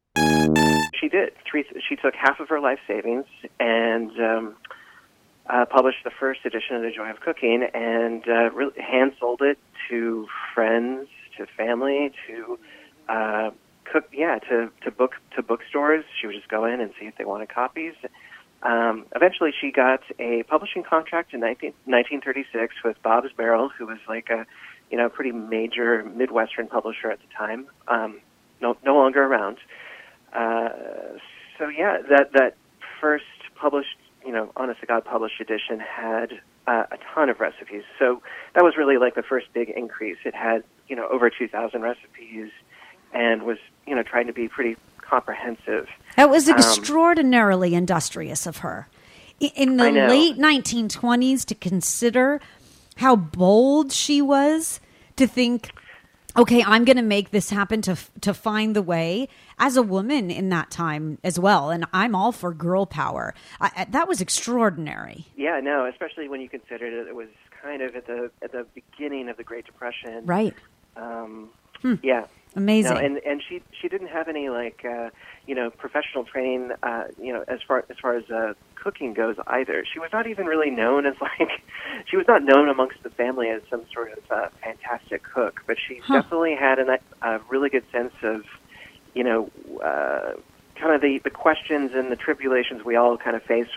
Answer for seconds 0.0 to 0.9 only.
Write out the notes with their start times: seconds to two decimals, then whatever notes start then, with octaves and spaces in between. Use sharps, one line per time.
0.16 D#2 G#5
0.56 A5